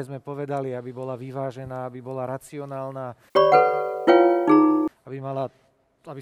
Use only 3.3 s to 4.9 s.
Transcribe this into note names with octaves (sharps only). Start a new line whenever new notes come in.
G4 C#5 D5 B5 C#6
A4 B4 F#5
E4 F4 B4 C#5 F5 G5
D#4 G#4 A#5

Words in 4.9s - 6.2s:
aby mala aby